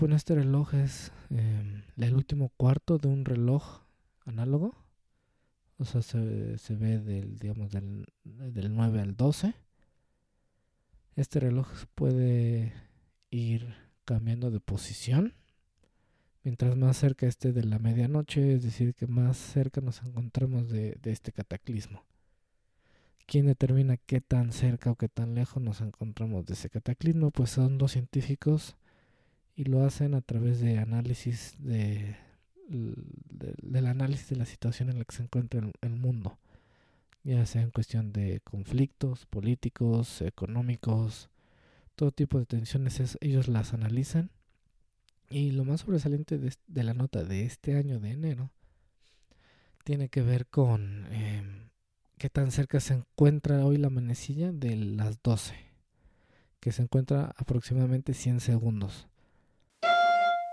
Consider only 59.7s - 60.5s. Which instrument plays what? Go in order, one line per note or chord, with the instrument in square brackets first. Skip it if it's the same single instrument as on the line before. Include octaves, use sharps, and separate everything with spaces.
[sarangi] F5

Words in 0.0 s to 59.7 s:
Bueno, este reloj es el último cuarto de un reloj análogo. O sea, se, se ve del, digamos, del, del 9 al 12. Este reloj puede ir cambiando de posición mientras más cerca esté de la medianoche, es decir, que más cerca nos encontramos de, este cataclismo. ¿Quién determina qué tan cerca o qué tan lejos nos encontramos de ese cataclismo? Pues son dos científicos y lo hacen a través de análisis de, del análisis de la situación en la que se encuentra el mundo ya sea en cuestión de conflictos políticos, económicos, todo tipo de tensiones, ellos las analizan. Y lo más sobresaliente de, la nota de este año de enero tiene que ver con em, qué tan cerca se encuentra hoy la manecilla de las 12, que se encuentra aproximadamente 100 segundos.